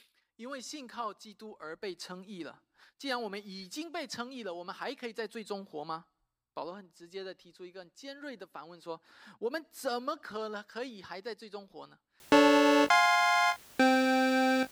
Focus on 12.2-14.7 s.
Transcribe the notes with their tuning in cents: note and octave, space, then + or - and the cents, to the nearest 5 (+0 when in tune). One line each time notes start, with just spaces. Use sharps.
D4 -20 A4 +0 C#5 +0
F5 +15 G#5 +0 C6 +0
C4 -10 G5 +0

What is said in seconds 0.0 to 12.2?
因为信靠基督而被称义了。既然我们已经被称义了，我们还可以在最终活吗？”保罗很直接的提出一个很尖锐的反问：说，我们怎么可能可以还在最终活呢？